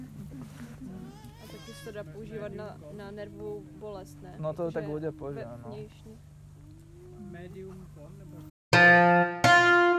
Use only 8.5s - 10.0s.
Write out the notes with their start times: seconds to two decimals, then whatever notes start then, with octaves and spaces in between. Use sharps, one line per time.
8.73 F3
9.44 F4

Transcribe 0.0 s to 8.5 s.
A taky se to dá používat na, na nervovou bolest, ne? No to Jakože tak ľudia používajú, no. nebo...